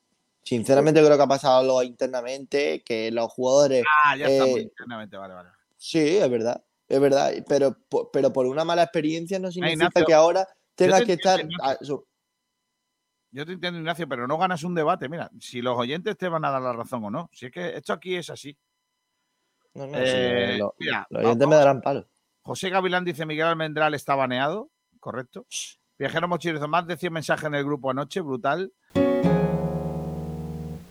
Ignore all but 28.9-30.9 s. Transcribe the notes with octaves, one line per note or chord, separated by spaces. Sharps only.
B3 C#4 F#4
D#2 E3 F3 G#4 F#5 G#5